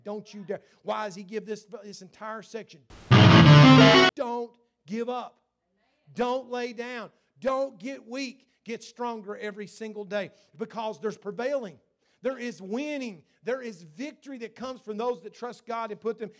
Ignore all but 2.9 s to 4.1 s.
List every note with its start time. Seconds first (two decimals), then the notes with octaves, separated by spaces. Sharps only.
3.11 B1 G#2
3.29 E2 A2
3.46 D3
3.63 C4
3.78 A#4 E5
3.94 F#4